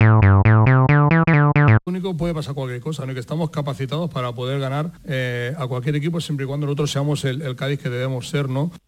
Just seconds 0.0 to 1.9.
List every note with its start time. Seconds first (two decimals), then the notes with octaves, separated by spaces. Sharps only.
0.01 A2
0.22 G2
0.45 A2
0.66 C3
0.89 D3
1.11 E3
1.27 E3
1.33 D3
1.56 D3
1.68 A2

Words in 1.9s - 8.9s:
único puede pasar cualquier cosa, ¿no? que estamos capacitados para poder ganar eh, a cualquier equipo siempre y cuando nosotros seamos el, el Cádiz que debemos ser, ¿no?